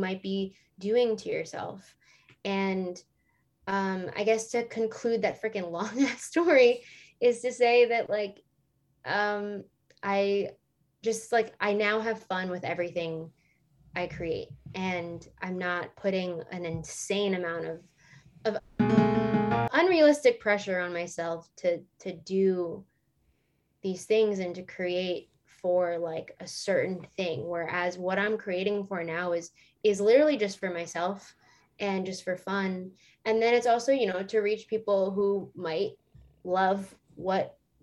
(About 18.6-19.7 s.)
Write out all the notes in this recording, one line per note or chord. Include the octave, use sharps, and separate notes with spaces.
B2 G#3
A3
G#3
A3
G#3
A#2 A#3